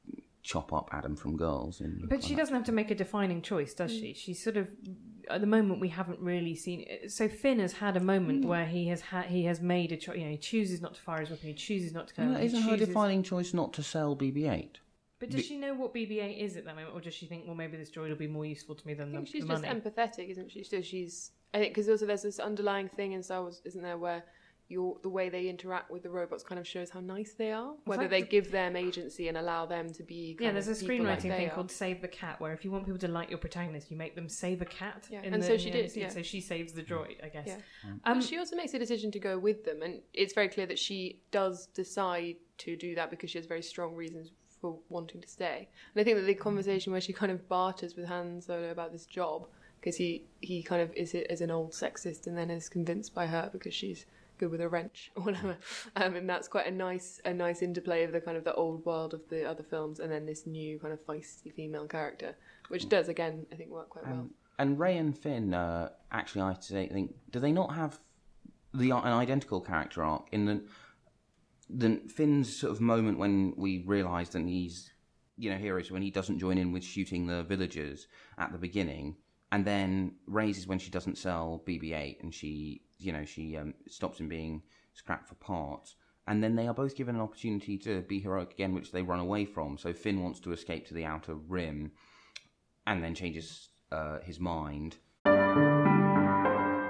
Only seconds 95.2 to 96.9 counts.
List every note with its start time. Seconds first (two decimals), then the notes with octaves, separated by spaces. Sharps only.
95.25 G2 D5
95.56 D3
95.85 G3
96.16 G2
96.45 G2 C5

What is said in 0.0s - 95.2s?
chop up Adam from Girls. And But she doesn't have to make a defining choice, does she? Mm. She's sort of at the moment we haven't really seen. It. So Finn has had a moment mm. where he has had he has made a choice. You know, he chooses not to fire his weapon. He chooses not to kill. Well, isn't her chooses- defining choice not to sell BB-8? But does she know what BB-8 is at that moment, or does she think, well, maybe this droid will be more useful to me than I the, think she's the just money? empathetic, isn't she? So she's. I think because also there's this underlying thing in Star Wars, isn't there, where your the way they interact with the robots kind of shows how nice they are. Whether fact, they the- give them agency and allow them to be. yeah, there's a of people like screenwriting they thing are. called "Save the Cat," where if you want people to like your protagonist, you make them save a cat. Yeah, in and the- so she the did, scene. yeah. So she saves the droid, I guess. Yeah. Um, but she also makes a decision to go with them, and it's very clear that she does decide to do that because she has very strong reasons for wanting to stay. And I think that the conversation where she kind of barters with Han Solo about this job, because he, he kind of is is an old sexist and then is convinced by her because she's good with a wrench or whatever. Um, and that's quite a nice a nice interplay of the kind of the old world of the other films and then this new kind of feisty female character, which does again I think work quite well. Um, and Rey and Finn, uh, actually, I think, do they not have the an identical character arc in the the Finn's sort of moment when we realise that he's you know heroes when he doesn't join in with shooting the villagers at the beginning, and then raises when she doesn't sell BB-8 and she you know she um, stops him being scrapped for parts. And then they are both given an opportunity to be heroic again, which they run away from. So Finn wants to escape to the outer rim, and then changes uh, his mind,